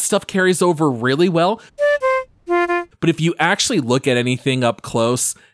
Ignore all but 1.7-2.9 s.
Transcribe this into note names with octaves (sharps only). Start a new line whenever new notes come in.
D5
C5
F4
F4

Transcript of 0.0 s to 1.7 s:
stuff carries over really well.